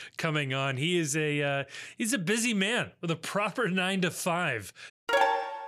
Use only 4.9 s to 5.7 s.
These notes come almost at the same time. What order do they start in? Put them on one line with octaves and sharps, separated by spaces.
A#4 C#5 G5 A5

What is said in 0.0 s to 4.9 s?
coming on. He is a uh, he's a busy man with a proper nine to five,